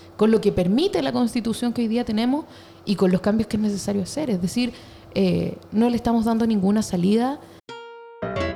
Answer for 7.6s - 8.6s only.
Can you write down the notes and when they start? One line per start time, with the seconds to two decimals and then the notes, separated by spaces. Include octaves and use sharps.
7.69 A#4
8.22 B1 G3 D#5
8.36 E2 G#3 E4 C#5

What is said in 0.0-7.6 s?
con lo que permite la Constitución que hoy día tenemos y con los cambios que es necesario hacer. Es decir, eh, no le estamos dando ninguna salida,